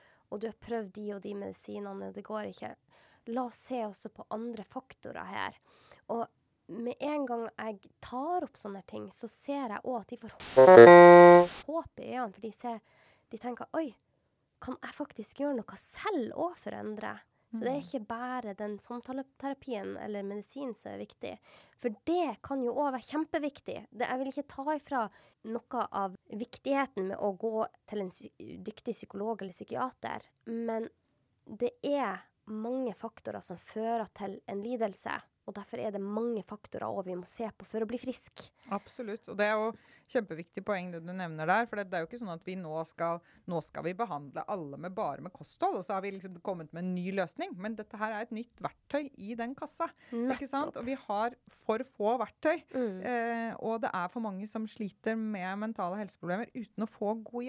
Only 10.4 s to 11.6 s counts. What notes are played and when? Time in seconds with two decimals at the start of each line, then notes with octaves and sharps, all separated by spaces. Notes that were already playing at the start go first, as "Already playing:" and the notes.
10.57 C3
10.67 F#3
10.77 A#2
10.86 F3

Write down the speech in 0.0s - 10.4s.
Og du har prøvd de og de medisinene, det går ikke. La oss se også på andre faktorer her. Og med en gang jeg tar opp sånne ting, så ser jeg òg at de får